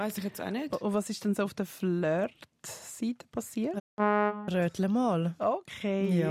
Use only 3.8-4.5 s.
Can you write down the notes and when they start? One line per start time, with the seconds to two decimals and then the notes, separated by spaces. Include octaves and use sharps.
3.99 G#3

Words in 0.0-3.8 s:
Weiß ich jetzt auch nicht. Und was ist denn so auf der Flirt-Seite passiert?